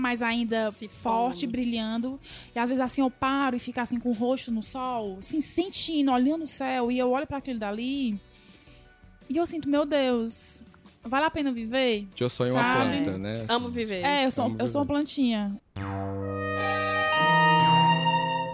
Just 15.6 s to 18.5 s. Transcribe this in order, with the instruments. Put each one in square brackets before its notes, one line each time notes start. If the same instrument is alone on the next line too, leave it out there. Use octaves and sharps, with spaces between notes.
[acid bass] G2
[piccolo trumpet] D#5
[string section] G4 G#5
[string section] D#3 E3 [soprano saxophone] A#5
[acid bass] C3